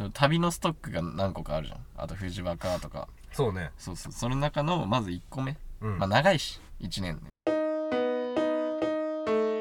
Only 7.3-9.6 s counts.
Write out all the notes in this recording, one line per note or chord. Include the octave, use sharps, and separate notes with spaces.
D#4
B3
D#4
D#4
A3